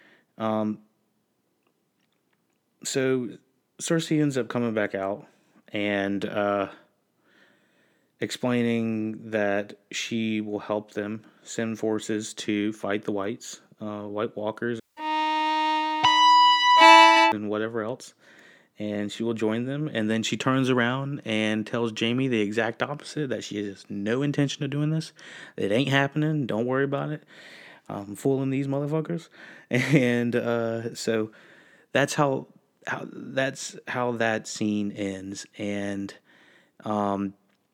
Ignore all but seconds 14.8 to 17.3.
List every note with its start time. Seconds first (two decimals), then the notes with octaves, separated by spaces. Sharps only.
15.01 D#4
16.05 B5
16.78 E4 A5